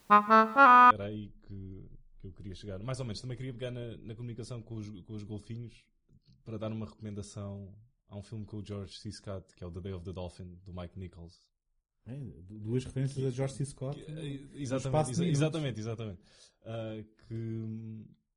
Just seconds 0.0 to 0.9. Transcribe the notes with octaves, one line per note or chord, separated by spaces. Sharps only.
G#3
A3
C#4
B3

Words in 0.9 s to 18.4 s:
era aí que, que eu queria chegar. Mais ou menos, também queria pegar na, na comunicação com os, com os golfinhos para dar uma recomendação a um filme com o George C. Scott, que é o The Day of the Dolphin, do Mike Nichols. É, duas referências a George C. Scott. Exatamente, exa exatamente, exatamente. Uh, que hum,